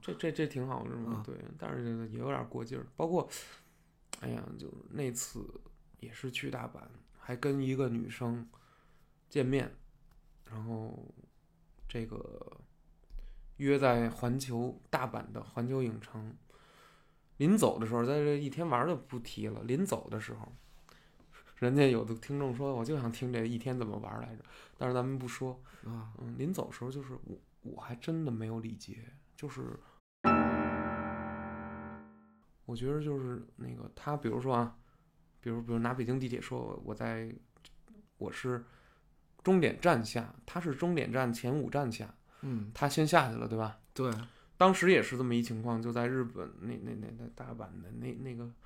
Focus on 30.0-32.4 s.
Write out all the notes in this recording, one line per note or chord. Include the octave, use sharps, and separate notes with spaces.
F1 D#2 E6 E7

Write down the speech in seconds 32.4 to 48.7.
我觉得就是那个他，比如说啊，比如比如拿北京地铁说，我在我是终点站下，他是终点站前五站下，嗯，他先下去了，对吧？对，当时也是这么一情况，就在日本那那那那大阪的那那个